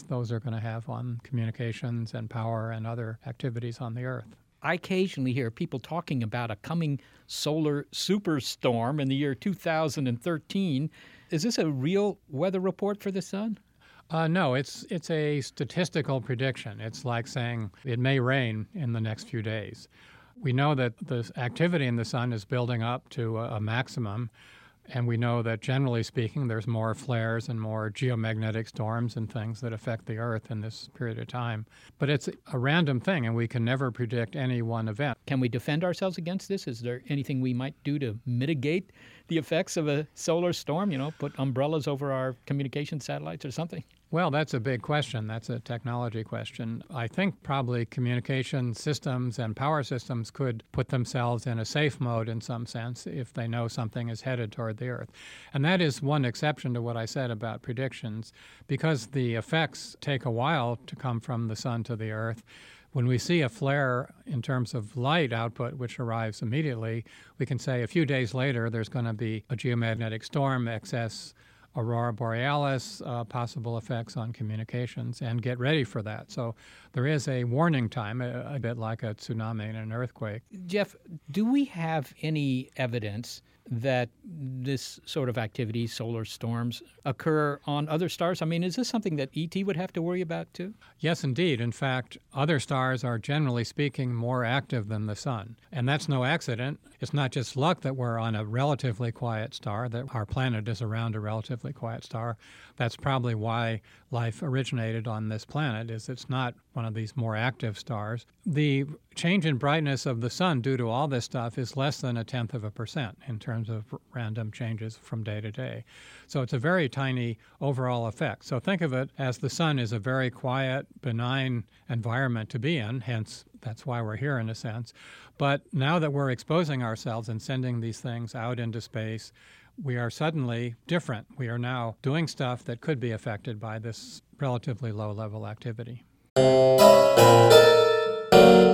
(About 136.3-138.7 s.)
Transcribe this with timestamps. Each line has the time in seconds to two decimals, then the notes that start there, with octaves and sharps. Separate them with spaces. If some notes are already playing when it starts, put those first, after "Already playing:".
136.37 C3
136.78 C#4 C#5 D#5 E5 B5
137.17 A#2 C4 G#5 B5
137.50 A4 A#4 D#5 A5
138.32 D3 F#3 A#3